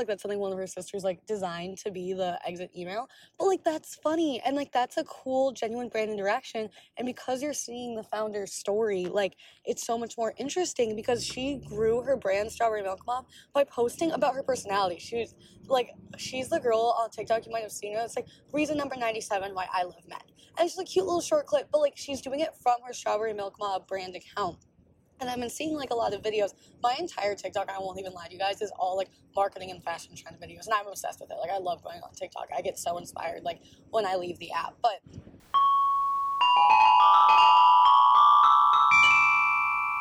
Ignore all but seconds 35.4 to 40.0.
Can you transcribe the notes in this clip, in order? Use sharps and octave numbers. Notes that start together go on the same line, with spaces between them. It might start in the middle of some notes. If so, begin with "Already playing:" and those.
C#6
B5
G#5
A5
A5
B5
D6
E6
A5
B5
A5
B5
C#6
D6
E6
E6
D7
F#7
E7